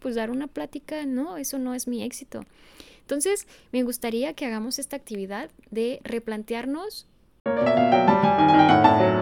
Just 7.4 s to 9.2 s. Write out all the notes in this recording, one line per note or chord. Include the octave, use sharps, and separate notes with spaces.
A#3 C#5
B2 D5
E5
B2 F5
F#3 G5
G3 A5
G3 G#5
D#3 G#5
G#5
D#3
G5
A2 F#5
A2 A5
F#3